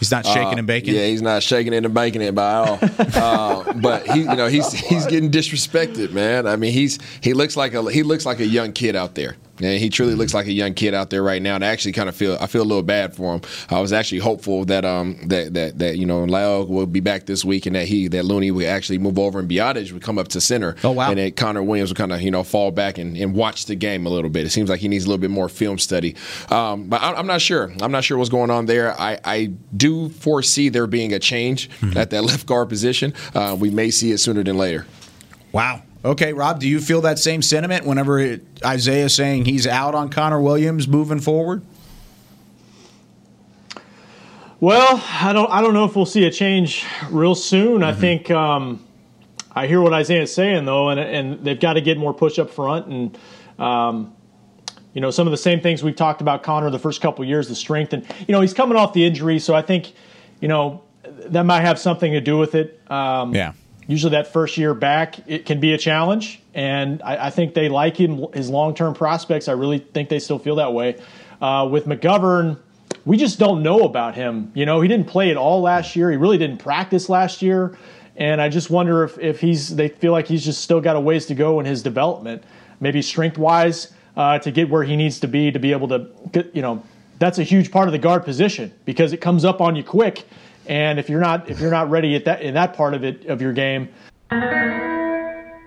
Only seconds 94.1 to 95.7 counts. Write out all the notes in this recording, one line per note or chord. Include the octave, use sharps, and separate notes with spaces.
A#3
B3
D#4
A#3
E4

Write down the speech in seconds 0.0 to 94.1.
He's not shaking Uh, and baking? Yeah, he's not shaking it and baking it by all. uh, but he, you know, he's he's getting disrespected, man. I mean, he's he looks like a he looks like a young kid out there. Yeah, he truly looks like a young kid out there right now, and I actually kind of feel I feel a little bad for him. I was actually hopeful that um that that that you know La'el will be back this week and that he that Looney would actually move over and Biadasz would come up to center. Oh, wow. And that Connor Williams would kind of you know fall back and, and watch the game a little bit. It seems like he needs a little bit more film study. Um, but I, I'm not sure. I'm not sure what's going on there. I, I do foresee there being a change Mm-hmm. at that left guard position. Uh, we may see it sooner than later. Wow. Okay, Rob, do you feel that same sentiment whenever it, Isaiah's saying he's out on Connor Williams moving forward? Well, I don't. I don't know if we'll see a change real soon. I think um, I hear what Isaiah's saying though, and and they've got to get more push up front, and um, you know some of the same things we've talked about Connor the first couple years, the strength, and you know he's coming off the injury, so I think you know that might have something to do with it. Um, Yeah. Usually, that first year back, it can be a challenge, and I, I think they like him, his long term prospects. I really think they still feel that way. Uh, with McGovern, we just don't know about him. You know, he didn't play at all last year. He really didn't practice last year, and I just wonder if if he's they feel like he's just still got a ways to go in his development, maybe strength wise, uh, to get where he needs to be to be able to get you know that's a huge part of the guard position because it comes up on you quick. And if you're not if you're not ready at that in that part of it of your game,